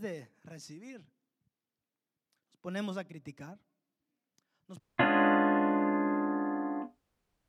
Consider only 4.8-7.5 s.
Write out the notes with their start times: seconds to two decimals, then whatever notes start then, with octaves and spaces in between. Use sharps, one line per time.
4.99 G#3 B3 C#4 D4 F4